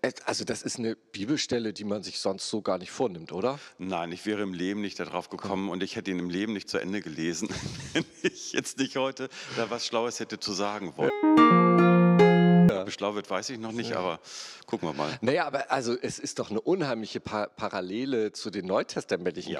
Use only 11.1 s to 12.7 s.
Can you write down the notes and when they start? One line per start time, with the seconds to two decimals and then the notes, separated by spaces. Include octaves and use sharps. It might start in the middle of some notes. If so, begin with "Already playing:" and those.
Already playing: G#4
11.23 D#4
11.37 A#3
11.51 F3
11.78 F4
12.19 G#4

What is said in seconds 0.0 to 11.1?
also das ist eine Bibelstelle, die man sich sonst so gar nicht vornimmt, oder? Nein, ich wäre im Leben nicht darauf gekommen und ich hätte ihn im Leben nicht zu Ende gelesen, wenn ich jetzt nicht heute da was Schlaues hätte zu sagen wollen.